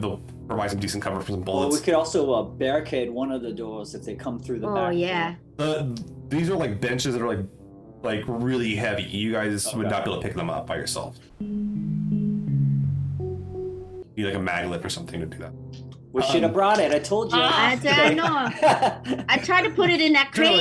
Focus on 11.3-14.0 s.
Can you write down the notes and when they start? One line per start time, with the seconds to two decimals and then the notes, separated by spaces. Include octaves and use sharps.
11.40 G#3
11.76 D#3
12.12 G#3
12.48 C#3
12.84 F#2
13.20 F#4
13.55 F#4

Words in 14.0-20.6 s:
You need like a maglet or something to do that. We should have Um, brought it. I told you. That's I know. I tried to put it in that Really?